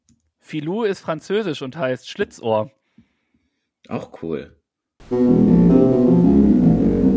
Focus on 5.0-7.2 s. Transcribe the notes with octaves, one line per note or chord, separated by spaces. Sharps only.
B2
E1
A#1
C3
B2
F3
C#2
B1
A1
F#1
C2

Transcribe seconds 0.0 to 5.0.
Filou ist französisch und heißt Schlitzohr. Auch cool.